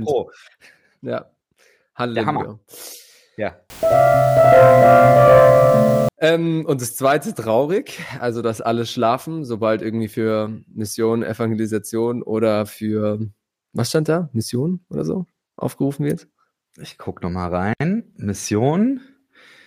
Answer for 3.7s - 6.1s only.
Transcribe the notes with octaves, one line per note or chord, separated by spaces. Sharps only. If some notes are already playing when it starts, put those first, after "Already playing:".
E5
C3 D5 F5
C3
B2 E5
F5
C5 E5
B2
G#3 D5 F5
C3
D5
D3 C5 E5
D3
A3